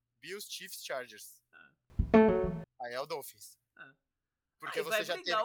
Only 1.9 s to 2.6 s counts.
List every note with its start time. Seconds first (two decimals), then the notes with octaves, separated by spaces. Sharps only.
1.99 E3
2.14 A3
2.28 F#3
2.43 E3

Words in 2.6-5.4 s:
Aí é o Dolphins. Ah. Porque Aí você vai já brigar